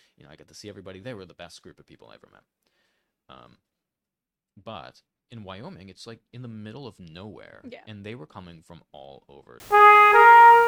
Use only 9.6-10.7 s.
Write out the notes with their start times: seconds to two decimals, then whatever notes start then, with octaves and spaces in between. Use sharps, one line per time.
9.72 G#4
10.14 A#4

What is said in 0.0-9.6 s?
you know, I got to see everybody. They were the best group of people I ever met. Um, but in Wyoming, it's like in the middle of nowhere, Yeah. and they were coming from all over.